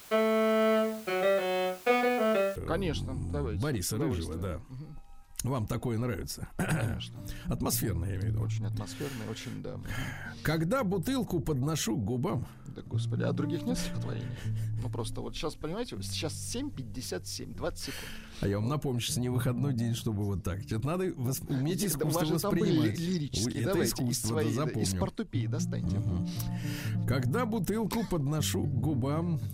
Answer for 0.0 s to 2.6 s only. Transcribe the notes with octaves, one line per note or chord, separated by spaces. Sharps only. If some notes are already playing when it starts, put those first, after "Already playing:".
A3
F#3
G3
F#3
B3
B3
A3
G3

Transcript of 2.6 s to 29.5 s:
Конечно, давайте. Бориса Рыжего, да. Вам такое нравится? Конечно. Атмосферное, я имею в виду. Очень атмосферный, очень, да. Когда бутылку подношу к губам, Да, господи, а других нет стихотворений? Ну, просто вот сейчас, понимаете, сейчас 7.57, 20 секунд. а я вам напомню, сейчас не выходной день, чтобы вот так. Это надо восп- уметь Да, искусство были воспринимать. ли- лирические, Это давайте, из искусство, своей, да, да, из портупеи достаньте. Когда бутылку подношу к губам,